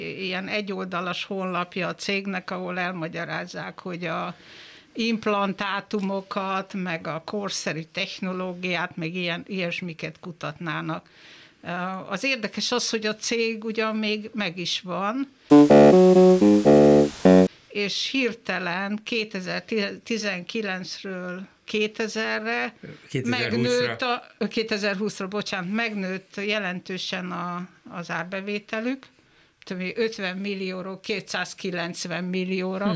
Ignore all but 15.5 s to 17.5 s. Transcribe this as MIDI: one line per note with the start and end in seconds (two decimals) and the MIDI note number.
15.51 15.62 50
15.70 15.90 38
15.93 16.13 54
16.15 16.34 54
16.41 16.57 44
16.65 17.02 38
17.25 17.42 42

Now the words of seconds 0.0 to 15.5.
ilyen egyoldalas honlapja a cégnek, ahol elmagyarázzák, hogy a implantátumokat, meg a korszerű technológiát, meg ilyen, ilyesmiket kutatnának. Az érdekes az, hogy a cég ugyan még meg is van,